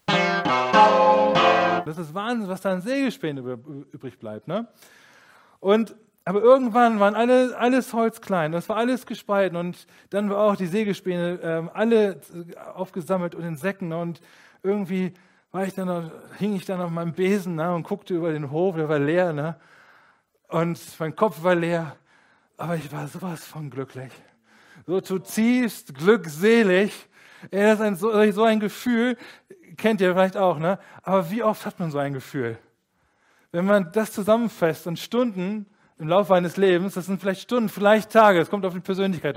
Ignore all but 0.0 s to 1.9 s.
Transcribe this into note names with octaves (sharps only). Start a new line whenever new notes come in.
F3 G3
G2 B2
F#2 G#3 C5
F2 A2 F3